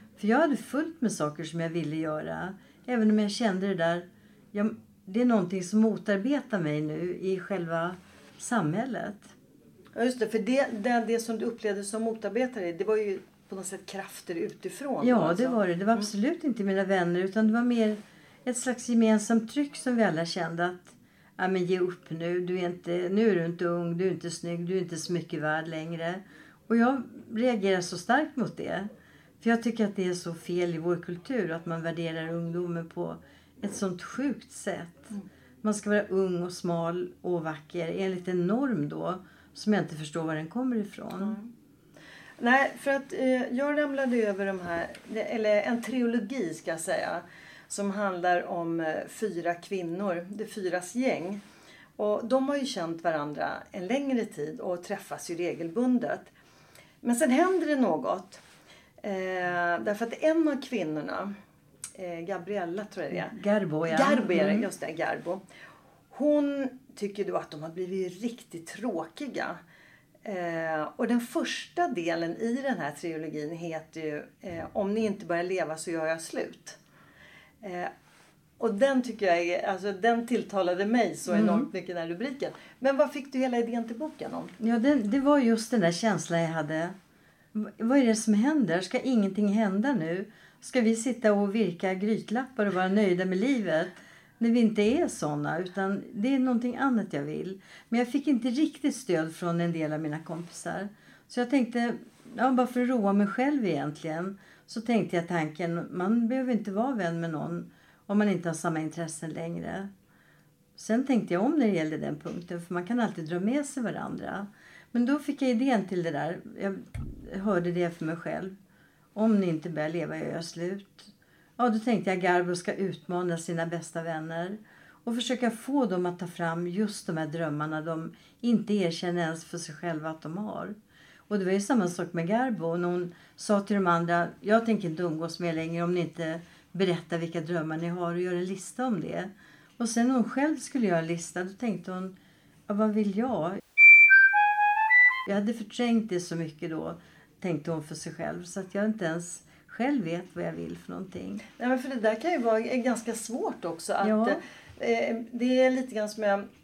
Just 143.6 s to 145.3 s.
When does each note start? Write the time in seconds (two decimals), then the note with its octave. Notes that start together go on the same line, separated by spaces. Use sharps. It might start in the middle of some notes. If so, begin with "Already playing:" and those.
143.77 D7
144.09 G6
144.33 G#5
144.56 G#5
144.75 A5
144.89 B6
145.10 C6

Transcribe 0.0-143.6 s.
För jag hade fullt med saker som jag ville göra. Även om jag kände det där, jag, det är någonting som motarbetar mig nu i själva samhället. Ja just det, för det, det, det som du upplevde som motarbetare det var ju på något sätt krafter utifrån. Ja alltså. det var det. Det var absolut inte mina vänner utan det var mer ett slags gemensamt tryck som vi alla kände att ja, men ge upp nu. Du är inte, nu är du inte ung, du är inte snygg, du är inte så mycket värd längre. Och jag reagerar så starkt mot det. För jag tycker att det är så fel i vår kultur att man värderar ungdomen på ett sånt sjukt sätt. Mm. Man ska vara ung och smal och vacker enligt en norm då som jag inte förstår var den kommer ifrån. Mm. Nej, för att eh, jag ramlade över de här, eller en trilogi ska jag säga, som handlar om eh, fyra kvinnor, det fyras gäng. Och de har ju känt varandra en längre tid och träffas ju regelbundet. Men sen händer det något. Eh, därför att en av kvinnorna, eh, Gabriella tror jag det är. Garbo ja. Garbo är det, mm. just det, Garbo. Hon tycker då att de har blivit riktigt tråkiga. Eh, och den första delen i den här trilogin heter ju eh, Om ni inte börjar leva så gör jag slut. Eh, och den tycker jag är, alltså den tilltalade mig så mm. enormt mycket den rubriken. Men vad fick du hela idén till boken om? Ja, det, det var just den där känslan jag hade. Vad är det som händer? Ska ingenting hända nu? Ska vi sitta och virka grytlappar och vara nöjda med livet? När vi inte är såna utan det är någonting annat jag vill. Men jag fick inte riktigt stöd från en del av mina kompisar. Så jag tänkte, ja, bara för att roa mig själv egentligen, så tänkte jag tanken, man behöver inte vara vän med någon om man inte har samma intressen längre. Sen tänkte jag om när det gällde den punkten, för man kan alltid dra med sig varandra. Men då fick jag idén till det där. Jag hörde det för mig själv. Om ni inte börjar leva gör jag slut. Ja, då tänkte jag Garbo ska utmana sina bästa vänner och försöka få dem att ta fram just de här drömmarna de inte erkänner ens för sig själva att de har. Och det var ju samma sak med Garbo. När hon sa till de andra, jag tänker inte umgås med er längre om ni inte berättar vilka drömmar ni har och gör en lista om det. Och sen när hon själv skulle göra en lista, då tänkte hon, ja, vad vill jag?